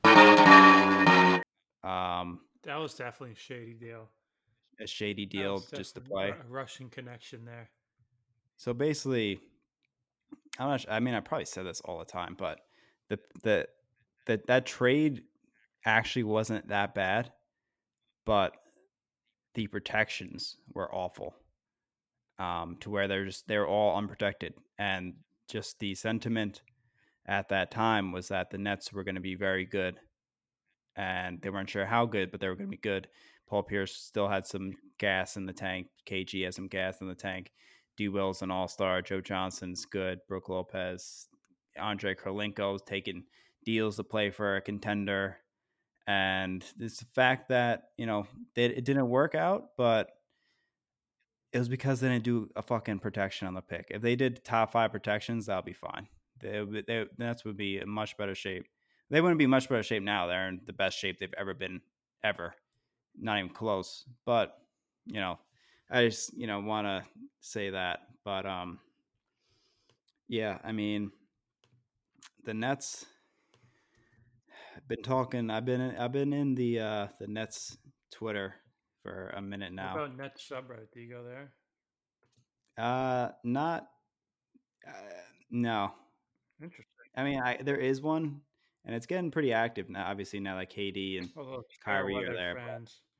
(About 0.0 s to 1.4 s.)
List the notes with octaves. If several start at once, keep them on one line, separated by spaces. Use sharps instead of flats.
G#2
G2
G2
F#2
F2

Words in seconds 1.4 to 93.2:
Um, that was definitely a shady deal. A shady deal just to play. A Russian connection there. So basically, I'm not. I mean, I probably said this all the time, but the the that that trade actually wasn't that bad, but the protections were awful. Um, to where they're just they're all unprotected, and just the sentiment at that time was that the Nets were going to be very good. And they weren't sure how good, but they were going to be good. Paul Pierce still had some gas in the tank. KG has some gas in the tank. D Will's an all star. Joe Johnson's good. Brook Lopez. Andre Kirilenko's taking deals to play for a contender. And it's the fact that, you know, it didn't work out, but it was because they didn't do a fucking protection on the pick. If they did top five protections, that'll be fine they, they, the Nets would be in much better shape. They wouldn't be much better shape now. They're in the best shape they've ever been, ever. Not even close. But you know, I just you know want to say that. But um, yeah, I mean, the Nets. Been talking. I've been I've been in the uh the Nets Twitter for a minute now. What about Nets subreddit? Do you go there? Uh, not. Uh, no, Interesting. I mean, I, there is one, and it's getting pretty active now. Obviously, now that KD and oh, Kyrie are there, friends